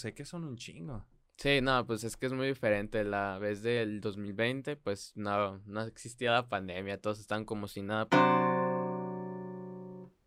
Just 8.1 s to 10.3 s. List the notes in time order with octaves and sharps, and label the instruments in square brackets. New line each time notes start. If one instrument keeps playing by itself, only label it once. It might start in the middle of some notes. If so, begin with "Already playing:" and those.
[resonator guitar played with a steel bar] C3 F#3 D4 C5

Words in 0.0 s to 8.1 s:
Sé que son un chingo. Sí, no, pues es que es muy diferente. La vez del 2020, pues no, no existía la pandemia, todos estaban como sin nada,